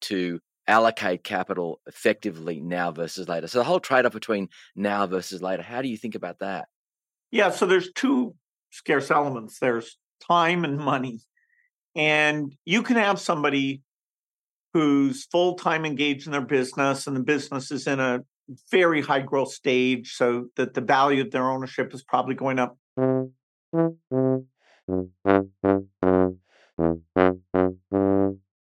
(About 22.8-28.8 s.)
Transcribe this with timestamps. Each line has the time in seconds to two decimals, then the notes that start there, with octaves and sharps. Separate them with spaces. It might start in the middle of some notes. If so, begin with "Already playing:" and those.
22.98 C3
23.74 E3
24.12 C3
24.88 F#2
25.25 G2
25.64 G2
26.02 F#2
26.79 E2
27.16 F#2
27.54 F#2
27.92 G2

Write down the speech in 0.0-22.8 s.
to allocate capital effectively now versus later. So the whole trade off between now versus later, how do you think about that? Yeah, so there's two scarce elements there's time and money. And you can have somebody who's full time engaged in their business and the business is in a very high growth stage so that the value of their ownership is probably going up